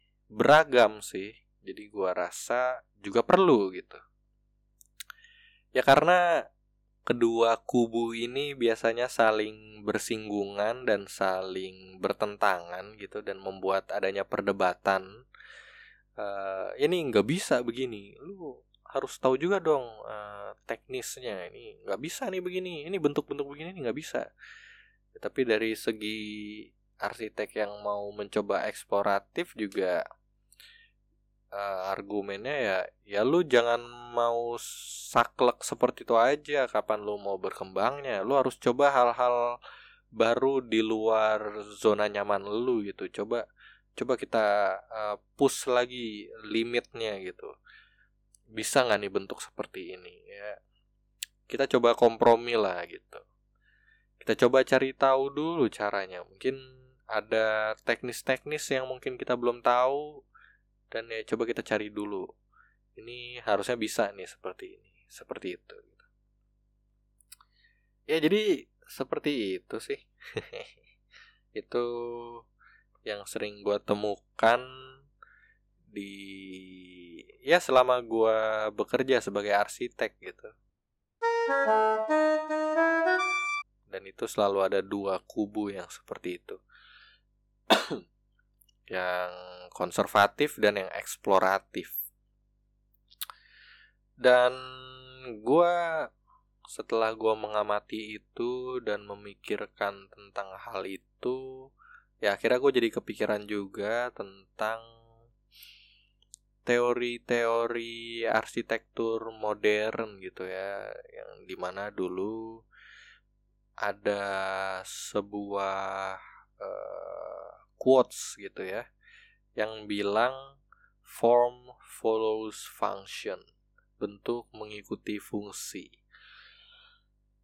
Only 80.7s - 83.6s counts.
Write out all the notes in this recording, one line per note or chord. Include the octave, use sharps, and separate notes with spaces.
A#4
C#4
A3
D#4
D#4
E4
F#4
D6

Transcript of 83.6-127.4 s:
dan itu selalu ada dua kubu yang seperti itu yang konservatif dan yang eksploratif. Dan gue setelah gue mengamati itu dan memikirkan tentang hal itu, ya akhirnya gue jadi kepikiran juga tentang teori-teori arsitektur modern gitu ya, yang di mana dulu ada sebuah uh, quotes gitu ya yang bilang form follows function bentuk mengikuti fungsi